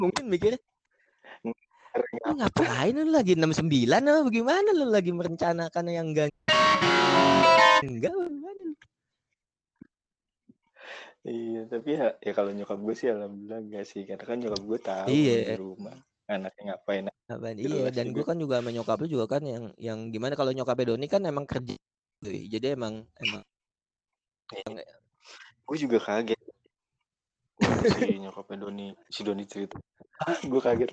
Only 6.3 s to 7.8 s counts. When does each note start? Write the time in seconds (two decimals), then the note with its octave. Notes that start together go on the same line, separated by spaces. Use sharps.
6.49 D#4 C#5
6.82 C#3 F#3 F4
7.14 E5 B5
7.43 E4 C5 B5
7.58 D#4 A5 C6 A6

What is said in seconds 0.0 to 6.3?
mungkin mikir lu ngapain lu lagi 69 apa bagaimana lu lagi merencanakan yang enggak